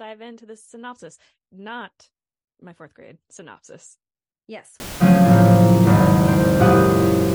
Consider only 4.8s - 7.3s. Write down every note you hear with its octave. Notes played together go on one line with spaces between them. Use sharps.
C#3 F3 F#3 A3 C4 C#4
A#1 A2
G#1 E2
C4
F#2 A#2 E4 G4 F#5 D#6